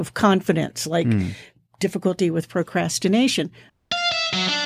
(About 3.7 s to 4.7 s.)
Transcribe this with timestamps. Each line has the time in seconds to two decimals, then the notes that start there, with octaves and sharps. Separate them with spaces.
3.92 F5
4.12 E5
4.33 F#3
4.49 D4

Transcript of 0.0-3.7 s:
of confidence, like hmm. difficulty with procrastination.